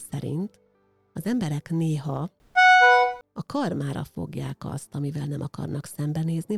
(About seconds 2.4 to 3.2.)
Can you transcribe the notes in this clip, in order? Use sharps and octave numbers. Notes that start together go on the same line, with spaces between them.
F#5
B4